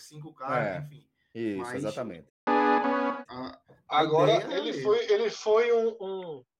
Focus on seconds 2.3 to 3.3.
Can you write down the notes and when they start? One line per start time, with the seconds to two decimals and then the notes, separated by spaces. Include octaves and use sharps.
2.47 B3 D4 G#4
2.84 B3 C#4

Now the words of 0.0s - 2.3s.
Cinco caras, é, enfim. Isso, Mas, exatamente.